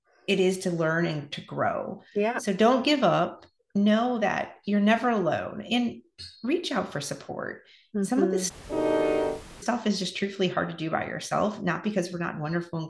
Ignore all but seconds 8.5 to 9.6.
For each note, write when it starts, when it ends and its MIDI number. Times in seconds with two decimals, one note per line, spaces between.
8.71 9.32 47
8.71 9.32 51
8.71 9.32 62
8.71 9.32 63
8.71 9.32 67
8.71 9.32 69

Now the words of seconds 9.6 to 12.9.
stuff is just truthfully hard to do by yourself, not because we're not wonderful and